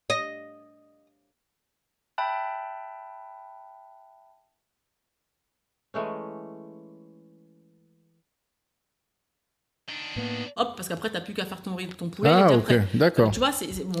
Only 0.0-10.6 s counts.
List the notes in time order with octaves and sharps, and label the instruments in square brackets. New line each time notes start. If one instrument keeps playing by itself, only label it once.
[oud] D#5
[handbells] E5 G5 A5 B5 F#6
[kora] E3 G#3 A3 C#4
[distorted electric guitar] D#3 D4
[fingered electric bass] A2 A#3 [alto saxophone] B3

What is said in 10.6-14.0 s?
Hop, parce qu'après, t'as plus qu'à faire ton riz, ton poulet. et Ah, ok, après, d'accord. Tu vois, c'est bon.